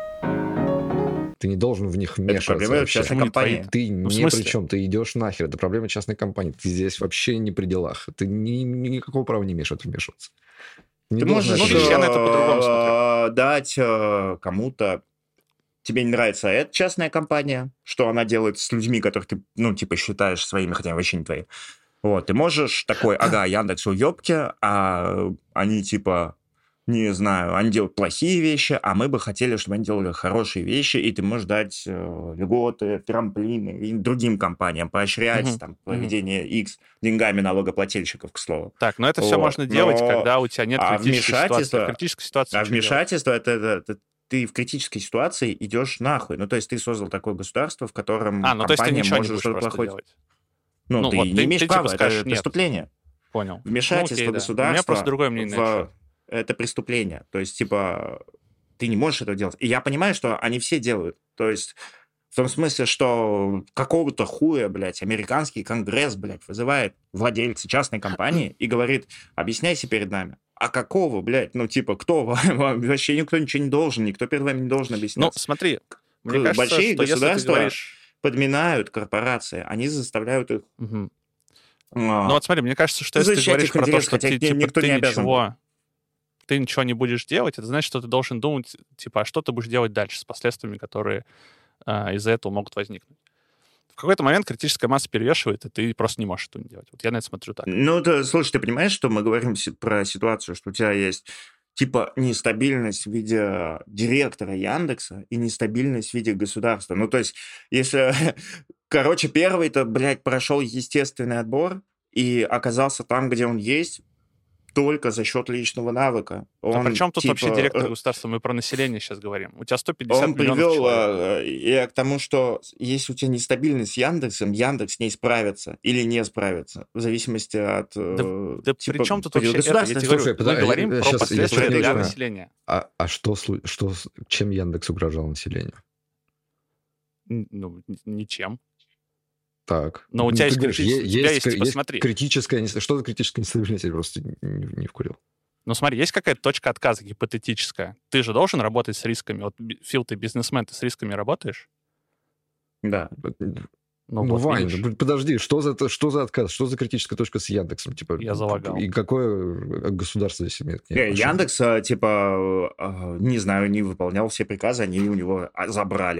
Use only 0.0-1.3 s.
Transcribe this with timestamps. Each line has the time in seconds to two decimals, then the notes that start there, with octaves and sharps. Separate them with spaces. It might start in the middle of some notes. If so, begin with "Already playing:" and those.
Already playing: D#5
0.23 G#1 G#2 F#3
0.56 D#2 C#3 F#3 D#5
0.67 C#5
0.79 C#5
0.90 D#2 C#3 F#3 F#4
0.98 G#4
1.07 F#4
1.16 D#4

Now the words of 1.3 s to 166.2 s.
Ты не должен в них вмешиваться. Это проблемы вообще. частной компании. Ты ну, не при чем, ты идешь нахер. Это проблема частной компании. Ты здесь вообще не при делах. Ты ни, никакого права не имеешь в это вмешиваться. Не ты можешь я на это по-другому смотрю. дать э, кому-то тебе не нравится эта частная компания, что она делает с людьми, которых ты, ну, типа, считаешь своими, хотя вообще не твои. Вот, ты можешь такой, ага, Яндекс уебки, а они, типа, не знаю, они делают плохие вещи, а мы бы хотели, чтобы они делали хорошие вещи, и ты можешь дать э, льготы, трамплины и другим компаниям, поощрять угу. там проведение угу. X деньгами налогоплательщиков, к слову. Так, но это вот. все можно делать, но... когда у тебя нет а критической ситуации. А вмешательство это, это, это ты в критической ситуации идешь нахуй. Ну, то есть ты создал такое государство, в котором а, ну, компания то может что-то плохое делать. Ну, ну, ты вот не ты, имеешь ты, права, типа, скажешь, это преступление. Понял. Вмешательство ну, окей, государства. Да. У меня просто другое мнение. В это преступление. То есть, типа, ты не можешь этого делать. И я понимаю, что они все делают. То есть, в том смысле, что какого-то хуя, блядь, американский конгресс, блядь, вызывает владельца частной компании и говорит, объясняйся перед нами. А какого, блядь? Ну, типа, кто? Вообще никто ничего не должен, никто перед вами не должен объяснять. Ну, смотри, мне кажется, Большие что государства говоришь... подминают корпорации, они заставляют их... Угу. А... Ну, вот смотри, мне кажется, что если ты говоришь про то, что ты, типа, никто ты не обязан ничего ты ничего не будешь делать, это значит, что ты должен думать, типа, а что ты будешь делать дальше с последствиями, которые а, из-за этого могут возникнуть. В какой-то момент критическая масса перевешивает, и ты просто не можешь этого не делать. Вот я на это смотрю так. Ну, да, слушай, ты понимаешь, что мы говорим про ситуацию, что у тебя есть типа нестабильность в виде директора Яндекса и нестабильность в виде государства. Ну, то есть, если... Короче, первый-то, блядь, прошел естественный отбор и оказался там, где он есть, только за счет личного навыка. а Он, при чем тут типа, вообще директор э, государства? Мы про население сейчас говорим. У тебя 150 Он миллионов привел человек. э, я к тому, что если у тебя нестабильность с Яндексом, Яндекс с ней справится или не справится, в зависимости от... э, Да типа, при чем тут вообще это? Я тебе говорю, Слушай, мы говорим я про я последствия для населения. А, а что, что, с- чем Яндекс угрожал населению? Ну, ничем. Так. Но у Ну, тебя ты есть говоришь, критичес- е- у тебя есть, кри- типа, смотри. критическая... Что за критическая нестабильность? Я просто не, не вкурил. Ну, смотри, есть какая-то точка отказа гипотетическая. Ты же должен работать с рисками. Вот, Фил, ты бизнесмен, ты с рисками работаешь? Да. Ну, вот Вань, видишь. ну, подожди, что за, что за отказ? Что за критическая точка с Яндексом? Типа, Я залагал. И какое государство здесь имеет? к ней Не, отношение? Яндекс, э, типа, э, не знаю, не выполнял все приказы, они у него а, забрали,